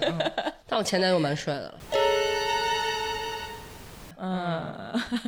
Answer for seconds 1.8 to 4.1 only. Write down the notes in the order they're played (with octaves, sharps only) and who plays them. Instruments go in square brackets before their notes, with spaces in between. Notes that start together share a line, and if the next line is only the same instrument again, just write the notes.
[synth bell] G#4 C#5 D#5 [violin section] A4 A#5 F#6